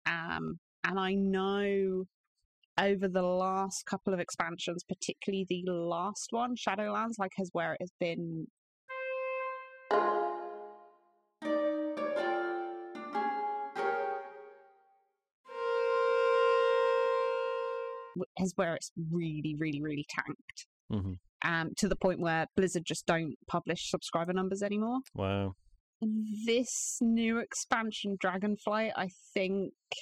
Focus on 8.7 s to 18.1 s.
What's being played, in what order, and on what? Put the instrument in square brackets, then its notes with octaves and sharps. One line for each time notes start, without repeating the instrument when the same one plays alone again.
[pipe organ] C5
[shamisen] G#3 F4
[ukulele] D#4 D5
C#5 D5
F4 A4 D5 G5
D4
C#4 G#4
G4 G#4 A#4 C#5
[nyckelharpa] A#4 C5